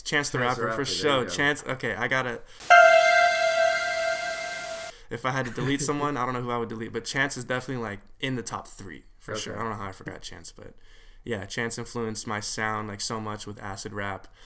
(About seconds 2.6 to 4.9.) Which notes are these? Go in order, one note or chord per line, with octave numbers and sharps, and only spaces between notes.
E5 F5 F6 G6 C7